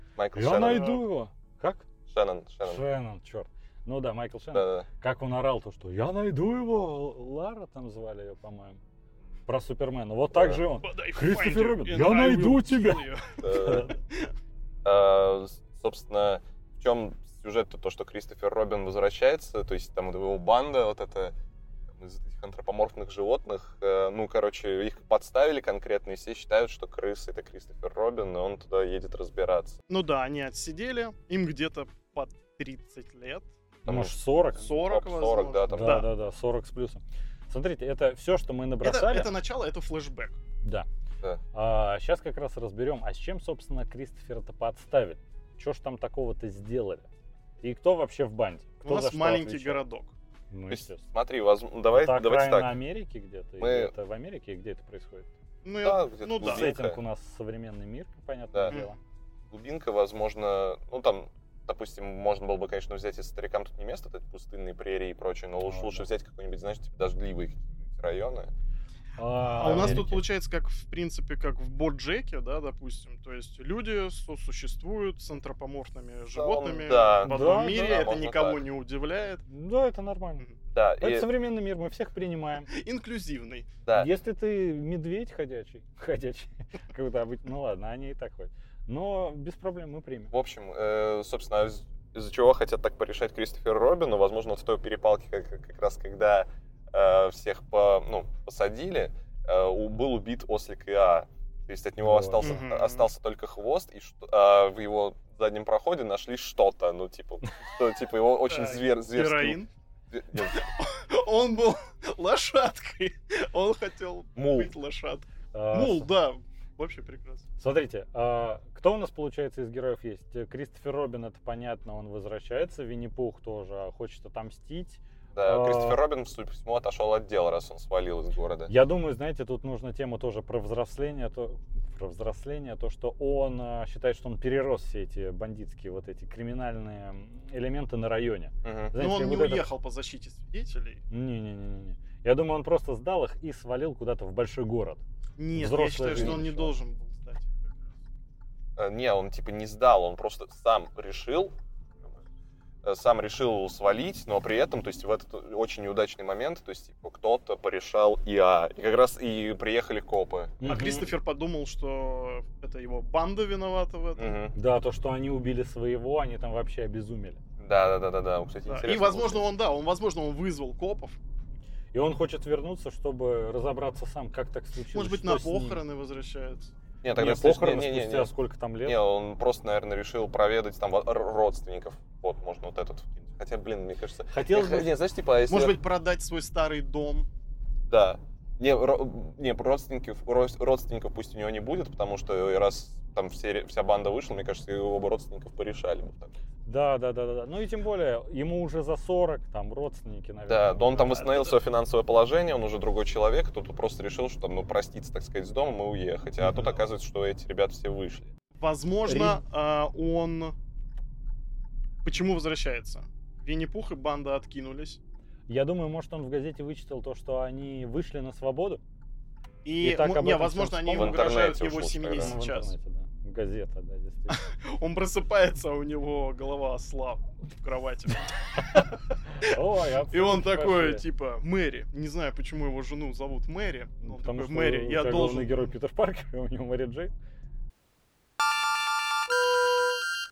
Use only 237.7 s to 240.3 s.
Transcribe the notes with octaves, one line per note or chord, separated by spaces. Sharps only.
A5 D6 F6
B4 F6 G6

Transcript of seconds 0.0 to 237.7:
Майкл Я Шеннон. найду его. Как? Шеннон. Шеннон, Шеннон черт. Ну да, Майкл Шеннон. Да, да. Как он орал то, что я найду его. Лара там звали ее, по-моему про Супермена. Вот так же он. Кристофер Робин, я найду тебя. А, собственно, в чем сюжет то, что Кристофер Робин возвращается, то есть там его банда, вот эта из этих антропоморфных животных. Э, ну, короче, их подставили конкретно, и все считают, что крысы это Кристофер Робин, и он туда едет разбираться. Ну да, они отсидели, им где-то по 30 лет. Ну, может, 40? 40, 40, возможно. да, там. Да, да, да, 40 с плюсом. Смотрите, это все, что мы Это, набросали. это начало, это флешбэк. Да. Да. сейчас как раз разберем, а с чем, собственно, Кристофера-то подставили? Что ж там такого-то сделали? И кто вообще в банде? Кто У нас маленький отвечает? городок. Ну, есть, смотри, воз- давай, это давайте так. Америки где-то? Мы- Или это в Америке? Где это происходит? Ну, Да, я- ну да. Сеттинг у нас современный мир, понятное Да. дело. Глубинка, возможно, ну там, допустим, можно было бы, конечно, взять, если старикам тут не место, это пустынные прерии и прочее, но лучше, Ну, лучше да. взять какой-нибудь, знаешь, типа дождливые какие-нибудь районы. А у нас тут получается, как в принципе, как в Боджеке, да, допустим. То есть люди сосуществуют с антропоморфными животными да. в одном Да, мире, да, это никого так. не удивляет. Да, это нормально. Да, Это и, современный мир, мы всех принимаем. Инклюзивный. да. Если ты медведь ходячий, ходячий, как будто обычно, ну ладно, они и так ходят. Но без проблем мы примем. В общем, э, собственно, из- из-за чего хотят так порешать Кристофера Робина, возможно, вот в той перепалке, как, как раз когда э, всех по, ну, посадили, э, был убит ослик Иа. То есть от него Вот. остался, Мгм. остался только хвост, и а в его заднем проходе нашли что-то, ну, типа, что, типа его очень звер, зверский... Героин. Он был лошадкой. Он хотел Мул. быть лошадкой. А, Мул, с- да. Вообще прекрасно. Смотрите, а, кто у нас, получается, из героев есть? Э, Кристофер Робин, это понятно, он возвращается. Винни-Пух тоже хочет отомстить. Да, А. Кристофер Робин, судя по всему, отошел от дела, раз он свалил из города. Я думаю, знаете, тут нужна тема тоже про взросление, то, про взросление, то, что он а, считает, что он перерос все эти бандитские, вот эти криминальные элементы на районе. Мгм. Знаете, Но он не вот это- уехал по защите свидетелей. Не-не-не-не. Я думаю, он просто сдал их и свалил куда-то в большой город. Нет, я Взрослая считаю, что он не еще. должен был сдать их как раз. Э, Не, он типа не сдал, он просто сам решил, э, сам решил свалить, но при этом, то есть в этот очень неудачный момент, то есть типа кто-то порешал ИА. И как раз и приехали копы. А. Кристофер подумал, что это его банда виновата в этом. Мгм. Да, то, что они убили своего, они там вообще обезумели. Да, да, да, да, да. Кстати, Да. И, возможно, он, да, он, возможно, он вызвал копов. И он хочет вернуться, чтобы разобраться сам, как так случилось. Может быть, на похороны возвращается. Не, Не, тогда слышь, похороны не, не, не, спустя не. сколько там лет. Не, он просто, наверное, решил проведать там родственников. Вот, можно вот этот. Хотя, блин, мне кажется... Хотелось Не, бы... не, знаешь, типа, а если... Может быть, продать свой старый дом. Да. Не, ро- не родственников, родственников пусть у него не будет, потому что раз там все, вся банда вышла, мне кажется, его бы родственников порешали. бы так. Да, да, да, да. Ну и тем более, ему уже за 40, там родственники, наверное. Да, да, он там восстановил свое финансовое положение, он уже другой человек, тут просто решил, что там, ну, проститься, так сказать, с домом и уехать. А Мгм. тут оказывается, что эти ребята все вышли. Возможно, а, он... Почему возвращается? Винни-Пух и банда откинулись. Я думаю, может, он в газете вычитал то, что они вышли на свободу. И, И так не, возможно, они угрожают его семье тогда. Ну, в сейчас. да. Газета, да, действительно. Он просыпается, а у него голова осла в кровати. Ой, И он такой, типа, Мэри. Не знаю, почему его жену зовут Мэри. он Потому такой, что Мэри, я должен... главный герой Питер Паркер, у него Мэри Джей.